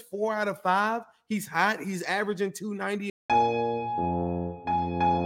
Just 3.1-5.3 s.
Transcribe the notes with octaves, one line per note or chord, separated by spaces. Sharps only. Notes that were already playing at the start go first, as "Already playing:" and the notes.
A#2 G#5
F2
F2 G#5
G#5